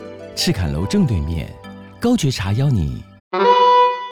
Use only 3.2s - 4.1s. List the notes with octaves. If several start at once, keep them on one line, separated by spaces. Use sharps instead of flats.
F#3
G3
B4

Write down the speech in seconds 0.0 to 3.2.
赤坎楼正对面，高觉茶邀你